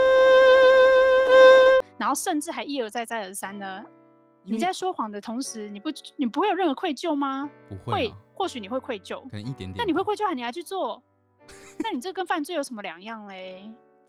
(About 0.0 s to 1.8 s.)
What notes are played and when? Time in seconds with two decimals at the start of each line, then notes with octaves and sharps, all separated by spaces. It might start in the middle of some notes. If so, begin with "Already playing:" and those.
Already playing: C5
1.29 C5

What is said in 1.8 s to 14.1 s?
然后甚至还一而再再而三呢？你在说谎的同时，你不你不会有任何愧疚吗？不会、啊，或许你会愧疚，可能一点点。那你会愧疚，你还去做？那你这跟犯罪有什么两样嘞？